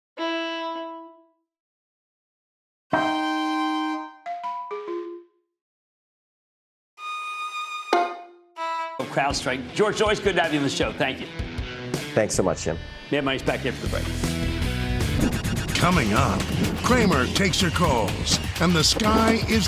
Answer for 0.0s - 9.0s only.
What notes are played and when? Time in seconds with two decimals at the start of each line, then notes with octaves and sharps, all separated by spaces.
0.18 E4
2.93 D#4 G5 C6
4.26 F5
4.44 B5
4.71 G#4
4.88 F4
7.01 D#6
7.93 F4 F5
8.58 E4